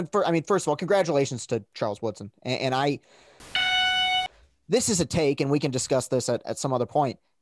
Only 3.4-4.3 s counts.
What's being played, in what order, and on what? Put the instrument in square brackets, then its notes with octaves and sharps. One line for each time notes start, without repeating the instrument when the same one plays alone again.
[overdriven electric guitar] F#5